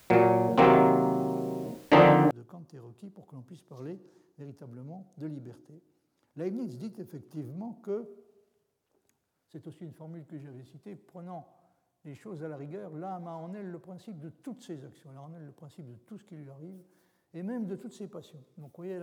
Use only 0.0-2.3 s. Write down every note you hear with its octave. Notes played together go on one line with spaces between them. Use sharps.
A#2 F#3
C3 D#3 F#3 A#3 C4
D3 D#3 F3 C4 D4 D#4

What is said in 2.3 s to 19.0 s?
de Kant, est requis pour que l'on puisse parler véritablement de liberté. Leibniz dit effectivement que, c'est aussi une formule que j'avais citée, prenant les choses à la rigueur, l'âme a en elle le principe de toutes ses actions, elle a en elle le principe de tout ce qui lui arrive, et même de toutes ses passions. Donc vous voyez, elle